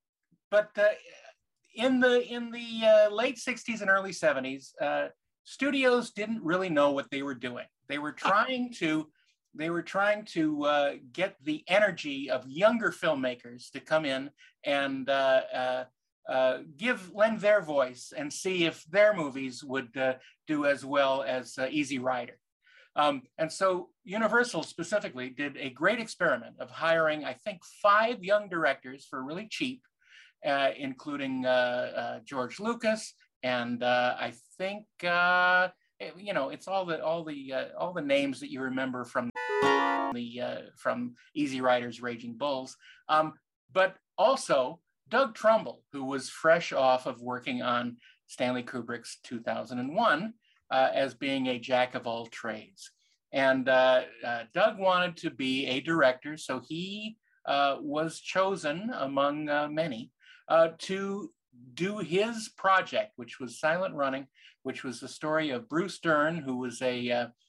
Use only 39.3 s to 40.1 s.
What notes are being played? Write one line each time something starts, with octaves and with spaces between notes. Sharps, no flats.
B4 A5 B5
G#4
C#4 F4 A#4
D6
E4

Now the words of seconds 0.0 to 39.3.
but in the in the uh, late '60s and early '70s, uh, studios didn't really know what they were doing. They were trying to they were trying to uh, get the energy of younger filmmakers to come in and uh, uh, uh, give lend their voice and see if their movies would do as well as Easy Rider. Um, and so Universal specifically did a great experiment of hiring, I think, five young directors for really cheap, including uh, uh, George Lucas and uh, I think uh, you know it's all the all the uh, all the names that you remember from